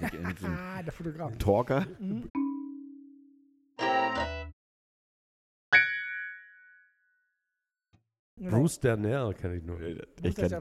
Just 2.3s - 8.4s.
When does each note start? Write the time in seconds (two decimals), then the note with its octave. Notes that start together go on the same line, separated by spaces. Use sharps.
2.35 C#4 D#4 B5
3.79 A2 A#3 C4 E4 G4 A#5
4.15 D#2 B4 D5 E5
5.73 F#6 G#6 A#6 C#7 D7